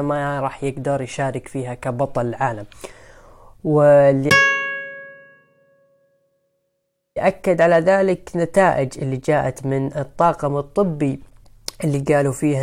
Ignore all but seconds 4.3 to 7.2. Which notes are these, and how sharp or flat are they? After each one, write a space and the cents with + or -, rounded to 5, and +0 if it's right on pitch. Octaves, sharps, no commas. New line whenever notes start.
C#5 -5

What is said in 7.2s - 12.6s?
أكد على ذلك نتائج اللي جاءت من الطاقم الطبي اللي قالوا فيه